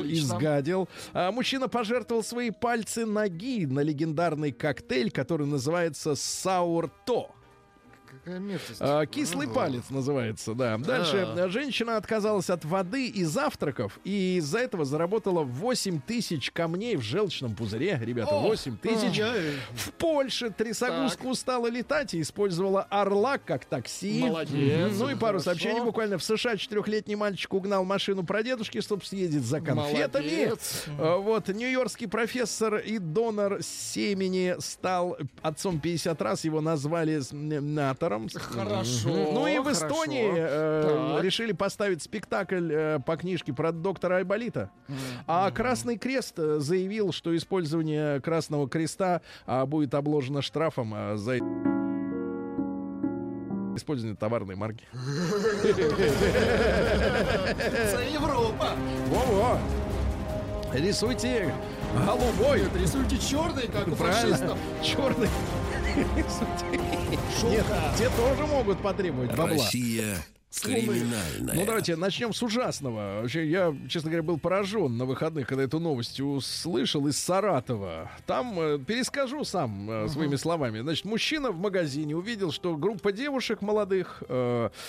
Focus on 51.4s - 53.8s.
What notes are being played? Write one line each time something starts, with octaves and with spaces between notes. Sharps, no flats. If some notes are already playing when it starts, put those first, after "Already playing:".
Already playing: A#2 G3 C#4 E4
G3 C#4 E4
A#2 A#3
G3 C#4
A#2 C#4
G3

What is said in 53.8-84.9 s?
использование товарной марки. Это Европа. Во-во! Рисуйте голубой. Рисуйте черный, как у Правильно. фашистов. Черный. Нет, те тоже могут потребовать бабла. Россия криминальная. Ну, давайте начнем с ужасного. Вообще, я, честно говоря, был поражен на выходных, когда эту новость услышал из Саратова. Там, э, перескажу сам э, своими словами. Значит, мужчина в магазине увидел, что группа девушек молодых, э,